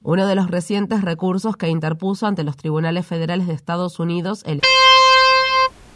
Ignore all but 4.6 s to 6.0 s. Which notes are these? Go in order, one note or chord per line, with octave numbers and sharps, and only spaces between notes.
C5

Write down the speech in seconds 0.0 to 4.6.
Uno de los recientes recursos que interpuso ante los tribunales federales de Estados Unidos el